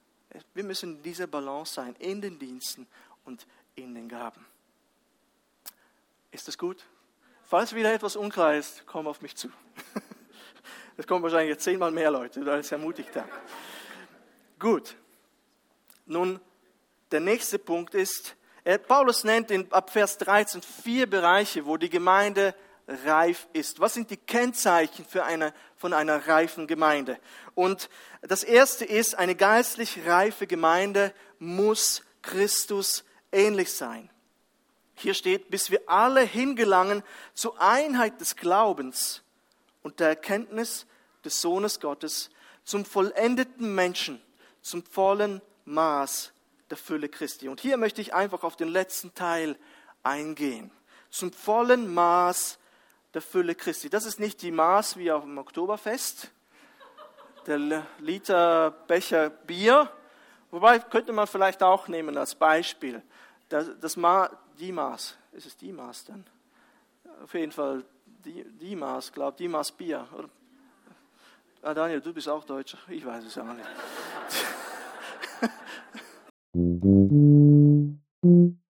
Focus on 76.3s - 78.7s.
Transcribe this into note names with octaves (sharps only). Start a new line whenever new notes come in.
F2
G2
D3
F3